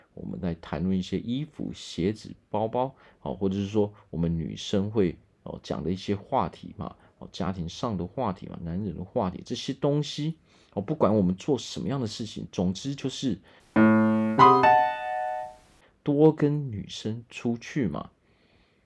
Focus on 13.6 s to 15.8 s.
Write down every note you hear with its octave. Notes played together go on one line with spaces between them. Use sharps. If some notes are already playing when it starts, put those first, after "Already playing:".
A2
C3 F#5 B5 C6 D#6
D#5 F#5 A5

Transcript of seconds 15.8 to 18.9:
多跟女生出去嘛，